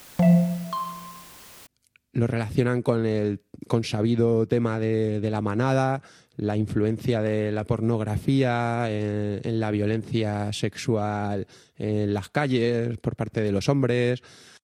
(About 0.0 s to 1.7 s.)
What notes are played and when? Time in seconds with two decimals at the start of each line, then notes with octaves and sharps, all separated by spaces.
0.19 F3 E5
0.73 C6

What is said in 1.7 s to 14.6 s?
lo relacionan con el consabido tema de, de la manada, la influencia de la pornografía en, en la violencia sexual en las calles por parte de los hombres.